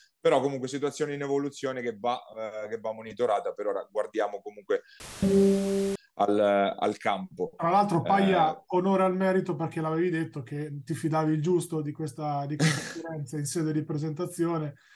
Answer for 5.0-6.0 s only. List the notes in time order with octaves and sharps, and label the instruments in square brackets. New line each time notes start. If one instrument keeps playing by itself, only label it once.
[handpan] G3